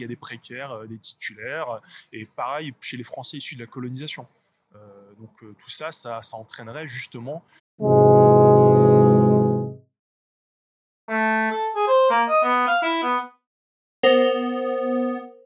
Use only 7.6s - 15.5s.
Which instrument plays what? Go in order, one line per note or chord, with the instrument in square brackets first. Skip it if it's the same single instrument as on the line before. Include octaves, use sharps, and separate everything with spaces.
[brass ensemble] G#2 C3 E3 F#3 G#3
[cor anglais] A3
A4
G#4
C5
A#3
D#5
B3
F5
E4
B3
[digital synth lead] B3 [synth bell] A#4 C5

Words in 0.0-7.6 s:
y a des précaires, des titulaires, et pareil chez les Français issus de la colonisation. Euh, donc euh, tout ça, ça, entraînerait justement